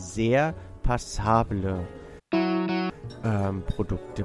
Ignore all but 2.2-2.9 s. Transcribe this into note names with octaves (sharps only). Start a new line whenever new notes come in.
F#3 E4
F#3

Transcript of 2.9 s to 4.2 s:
ähm, Produkte.